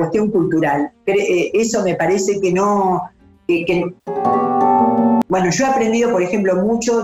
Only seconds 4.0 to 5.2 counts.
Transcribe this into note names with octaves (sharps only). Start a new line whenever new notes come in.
F#3 G#4
G4
B2 F#4
G4
F#3
F#3 A4
A#2
F#3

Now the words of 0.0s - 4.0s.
cuestión cultural. Eh, eso me parece que no, que,